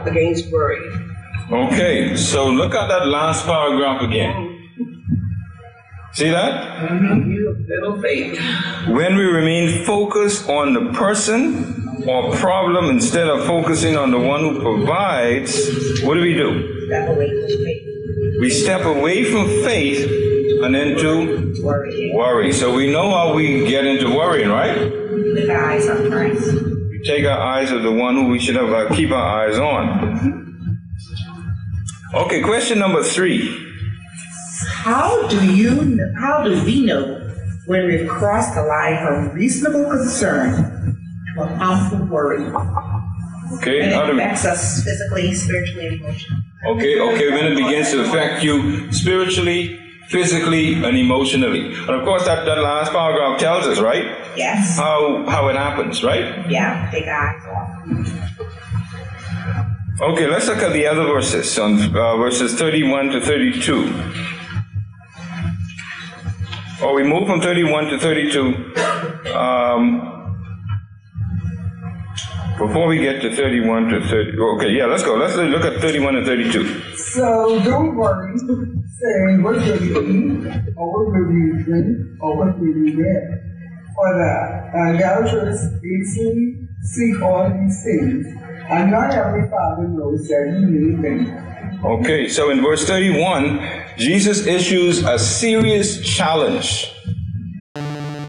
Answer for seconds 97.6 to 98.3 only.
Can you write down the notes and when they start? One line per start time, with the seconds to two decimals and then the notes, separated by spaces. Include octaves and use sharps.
97.76 D3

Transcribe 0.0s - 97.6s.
against worry. Okay, so look at that last paragraph again. See that? When we remain focused on the person or problem instead of focusing on the one who provides, what do we do? Step away from faith. We step away from faith and into Worry. worry. So we know how we get into worrying, right? With our eyes on Christ. We take our eyes of the one who we should have uh, keep our eyes on. Okay, question number three. How do you? How do we know when we've crossed the line from reasonable concern to a harmful worry? Okay, And it do affects us physically, spiritually, and emotionally. Okay, okay, when it begins to affect you spiritually, physically, and emotionally. And of course, that, that last paragraph tells us, right? Yes. How, how it happens, right? Yeah. Take our eyes off. Okay, let's look at the other verses, on uh, verses 31 to 32. or we move from 31 to 32. Um, before we get to 31 to 30, okay, yeah, let's go. Let's look at 31 and 32. So don't worry, saying what will you eat, or what will you drink, or what will you wear. For the adulterers easily seek all these things, and not every father knows that he need them. Okay, so in verse 31, Jesus issues a serious challenge.